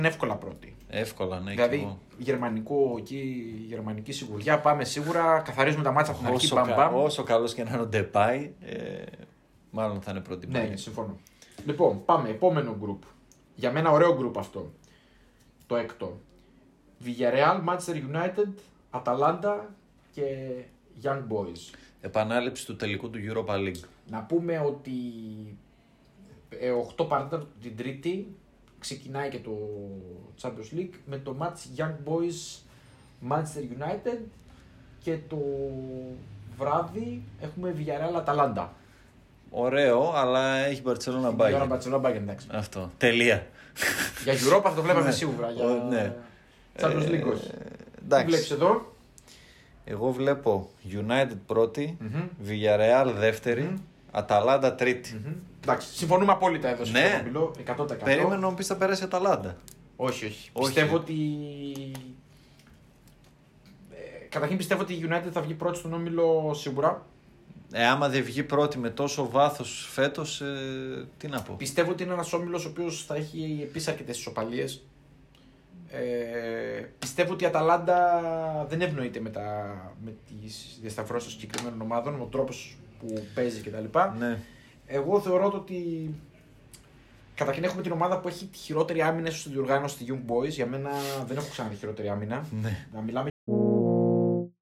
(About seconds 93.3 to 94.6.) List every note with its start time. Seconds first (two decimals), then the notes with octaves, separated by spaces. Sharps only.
93.49 A#2 G#3
93.81 F3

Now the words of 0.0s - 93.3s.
εύκολα πρώτη. Εύκολα, ναι, και δηλαδή, εγώ. γερμανικό, εκεί, γερμανική σιγουριά, πάμε σίγουρα, καθαρίζουμε τα μάτια από την αρχή. Όσο, Μπαμ, κα, μπαμ. όσο καλός και να είναι ο Ντεπάι, ε, μάλλον θα είναι πρώτη Ναι, Bayern. ναι, συμφωνώ. Λοιπόν, πάμε. Επόμενο group. Για μένα ωραίο group αυτό. Το έκτο. Villarreal, Manchester United, Atalanta και Young Boys. Επανάληψη του τελικού του Europa League. Να πούμε ότι ε, 8 παρατέταρτο την Τρίτη ξεκινάει και το Champions League με το match Young Boys Manchester United και το βράδυ έχουμε Villarreal Atalanta. Ωραίο, αλλά έχει Barcelona Η ώρα Bayern. Barcelona Bayern, εντάξει. Αυτό. Τελεία. Για Europa θα το βλέπαμε Ναι. σίγουρα. Για... Ο, ναι. Champions Ε, League όχι. Τι εντάξει. βλέπεις εδώ; Εγώ βλέπω United πρώτη, Μμμ. Villarreal δεύτερη, Μμμ. Αταλάντα τρίτη. Μμμ. Εντάξει, συμφωνούμε απόλυτα εδώ. Ναι. στο Μιλώ, 100%. Περίμενα να μου πεις θα περάσει η Αταλάντα. Όχι, όχι. Όχι. Πιστεύω ότι. Ε, καταρχήν πιστεύω ότι η United θα βγει πρώτη στον όμιλο σίγουρα. Ε, άμα δεν βγει πρώτη με τόσο βάθος φέτος, ε, τι να πω. Πιστεύω ότι είναι ένας όμιλος ο οποίος θα έχει επίσης αρκετές ισοπαλίες. Ε, πιστεύω ότι η Αταλάντα δεν ευνοείται με, τα, με τις διασταυρώσεις των συγκεκριμένων ομάδων, με ο τρόπος που παίζει κτλ. Ναι. Εγώ θεωρώ το ότι καταρχήν έχουμε την ομάδα που έχει τη χειρότερη άμυνα στη διοργάνωση στη Young Boys. Για μένα δεν έχω ξαναδεί χειρότερη άμυνα. Ναι. Να μιλάμε